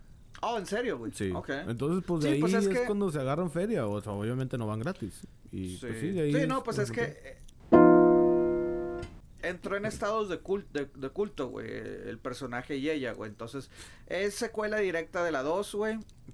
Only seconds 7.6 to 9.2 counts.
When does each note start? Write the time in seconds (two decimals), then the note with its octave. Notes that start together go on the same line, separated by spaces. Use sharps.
7.72 F3 B3 D#4 F4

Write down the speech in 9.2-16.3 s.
entró en estados de, cul- de, de culto, güey, el personaje y ella, güey. Entonces, es secuela directa de la 2, güey,